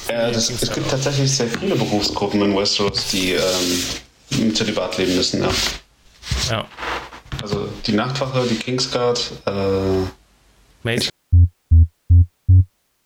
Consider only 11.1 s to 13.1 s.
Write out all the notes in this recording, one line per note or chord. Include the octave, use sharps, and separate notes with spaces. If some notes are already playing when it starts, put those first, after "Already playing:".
F2
E2
F2
F#2